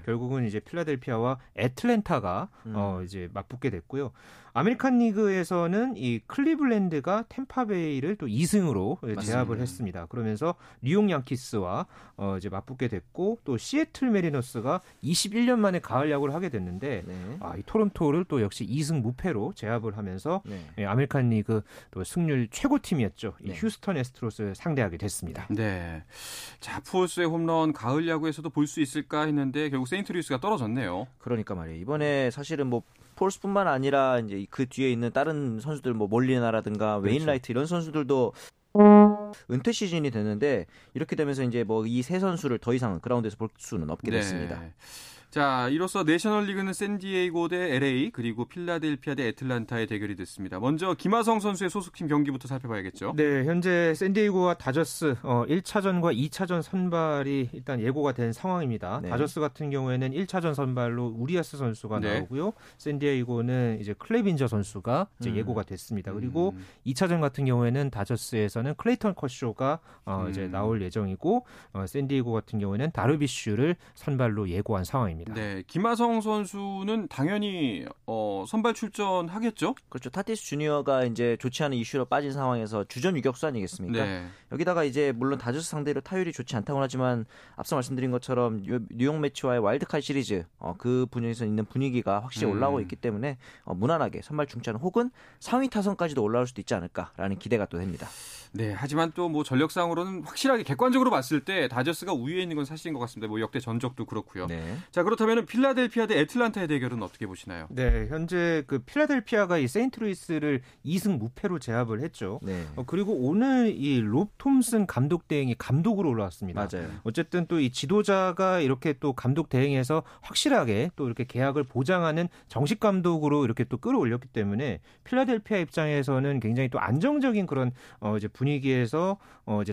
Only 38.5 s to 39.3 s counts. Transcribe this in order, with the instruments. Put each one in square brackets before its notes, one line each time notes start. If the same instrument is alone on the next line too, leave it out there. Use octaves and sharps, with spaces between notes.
[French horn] G#3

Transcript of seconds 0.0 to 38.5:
결국은 이제 필라델피아와 애틀랜타가 음. 어 이제 맞붙게 됐고요. 아메리칸 리그에서는 이 클리블랜드가 템파베이를 또 2승으로 제압을 했습니다. 그러면서 뉴욕 양키스와 어 이제 맞붙게 됐고 또 시애틀 매리너스가 21년 만에 가을 야구를 하게 됐는데 네. 아, 이 토론토를 또 역시 2승 무패로 제압을 하면서 네. 예, 아메리칸 리그 또 승률 최고 팀이었죠. 이 네. 휴스턴 애스트로스 를 상대하게 됐습니다. 네. 자, 푸홀스의 홈런 가을 야구에서도 볼 수 있을까 했는데 결국 세인트루이스가 떨어졌네요. 그러니까 말이에요. 이번에 사실은 뭐 푸홀스뿐만 아니라 이제 그 뒤에 있는 다른 선수들 뭐 몰리나라든가 웨인라이트 이런 선수들도